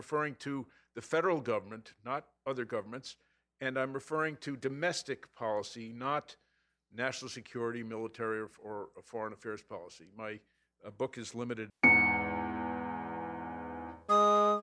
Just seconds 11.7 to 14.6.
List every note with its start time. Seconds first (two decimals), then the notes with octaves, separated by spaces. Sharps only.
11.83 E2 G#2 C#7
14.09 G#3 D#6